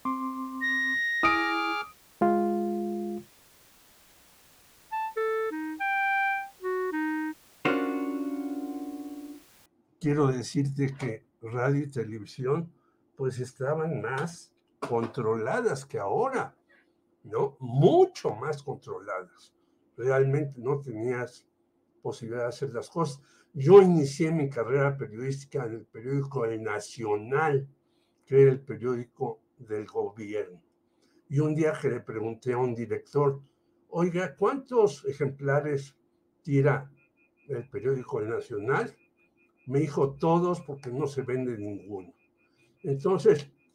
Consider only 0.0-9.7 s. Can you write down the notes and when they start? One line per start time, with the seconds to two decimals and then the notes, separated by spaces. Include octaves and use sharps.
0.05 C4 C6 D6
0.61 A#6
1.23 E4 G#4 D6 D#6 F6 D7
2.21 G#3 F4
4.92 A5
5.17 A4
5.52 D#4
5.80 G5
6.63 F#4
6.92 D#4
7.65 C#4 D4 F4 F#4 A#4 C5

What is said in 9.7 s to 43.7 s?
quiero decirte que radio y televisión, pues estaban más controladas que ahora. ¿No? Mucho más controladas. Realmente no tenías posibilidad de hacer las cosas. Yo inicié mi carrera periodística en el periódico El Nacional, que era el periódico del gobierno. Y un día que le pregunté a un director, oiga, ¿cuántos ejemplares tira el periódico El Nacional? Me dijo todos porque no se vende ninguno. Entonces,